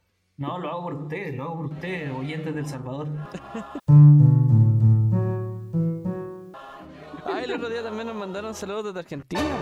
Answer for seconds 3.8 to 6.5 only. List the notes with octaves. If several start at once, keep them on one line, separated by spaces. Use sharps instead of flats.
D3
B2
A2
A2
F#3
E3
F#3